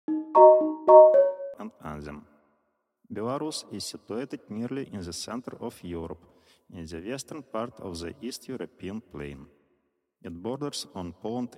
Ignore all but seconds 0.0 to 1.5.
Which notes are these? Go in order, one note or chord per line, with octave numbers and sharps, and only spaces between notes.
D#4
F#4 D#5 A#5 C#6
D#4
F#4 D#5 A#5 C#6
C#5